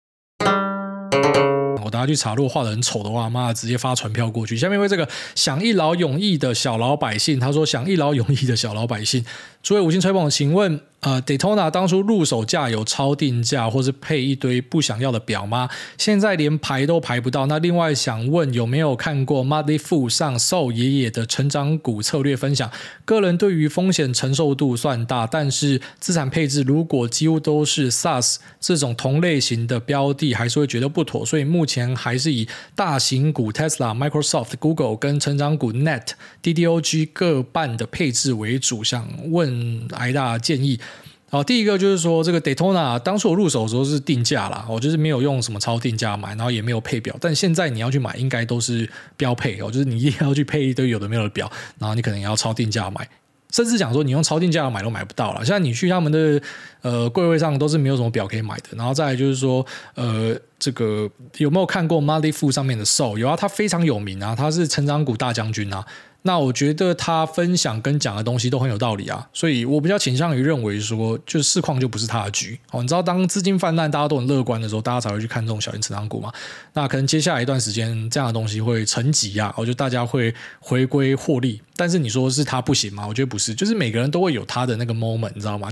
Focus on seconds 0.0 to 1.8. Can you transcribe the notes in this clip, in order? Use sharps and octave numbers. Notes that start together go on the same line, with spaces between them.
G#3
G3
C#3
D3
C#3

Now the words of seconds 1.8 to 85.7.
我大家去查，如果画的很丑的话，妈的，直接发传票过去。下面为这个想一劳永逸的小老百姓，他说想一劳永逸的小老百姓，诸位五星吹捧，请问。呃，Daytona 当初入手价有超定价，或是配一堆不想要的表吗？现在连排都排不到。那另外想问，有没有看过 Muddy Fool 上 So 爷爷的成长股策略分享？个人对于风险承受度算大，但是资产配置如果几乎都是 SaaS 这种同类型的标的，还是会觉得不妥。所以目前还是以 大型股 Tesla、Microsoft、Google 跟成长股 Net、DDOG 各半的配置为主。想问挨大建议。好，第一个就是说，这个 Daytona 当初我入手的时候是定价啦，我就是没有用什么超定价买，然后也没有配表。但现在你要去买，应该都是标配哦，就是你一定要去配一堆有的没有的表，然后你可能也要超定价买，甚至讲说你用超定价买都买不到了。现在你去他们的呃柜位上都是没有什么表可以买的。然后再来就是说，呃，这个有没有看过 Motley f o o 上面的 Soul？有啊，他非常有名啊，他是成长股大将军啊。那我觉得他分享跟讲的东西都很有道理啊，所以我比较倾向于认为说，就是市况就不是他的局哦。你知道，当资金泛滥，大家都很乐观的时候，大家才会去看这种小型成长股嘛。那可能接下来一段时间，这样的东西会沉寂啊，我觉得大家会回归获利。但是你说是他不行吗？我觉得不是，就是每个人都会有他的那个 moment，你知道吗？